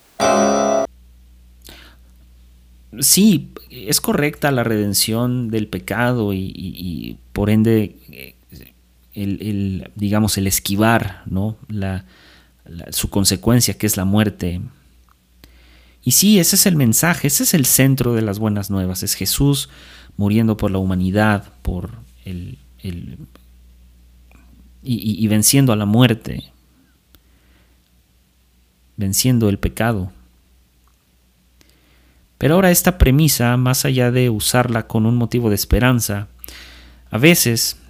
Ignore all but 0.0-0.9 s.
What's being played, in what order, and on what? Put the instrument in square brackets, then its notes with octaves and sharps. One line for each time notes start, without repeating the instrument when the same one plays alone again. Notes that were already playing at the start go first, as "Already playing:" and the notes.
[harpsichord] C#2 D6 [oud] G#3 F#4 C5 [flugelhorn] E5